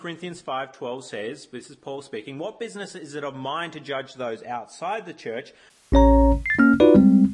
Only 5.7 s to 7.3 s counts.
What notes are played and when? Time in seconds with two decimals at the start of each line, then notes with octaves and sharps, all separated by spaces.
5.92 A1 C#4 C#5 A#5
6.46 A6 C7
6.59 A#3 C#4 F6
6.80 D#4 F4 F#4 B4 D5
6.95 G3 G#3 C4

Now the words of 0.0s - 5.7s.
Corinthians 5:12 says, this is Paul speaking, what business is it of mine to judge those outside the church?